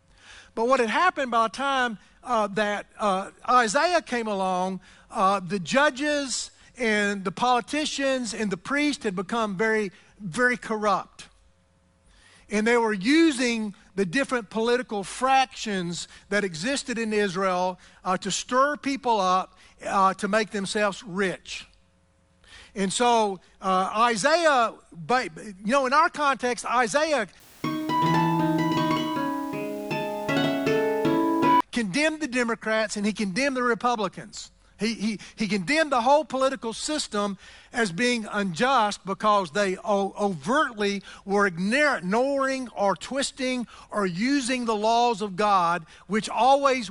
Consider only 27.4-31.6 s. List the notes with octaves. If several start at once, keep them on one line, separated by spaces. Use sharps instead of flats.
D#4 C#6
B5
E3 B5
A5
D#4
B5
B5
D#4 C#6
C#6
B5
C#4
G#3
G#3 A5
C#4 E5
F#5
E5
G#3 A4
C#4 E4
C#4 B4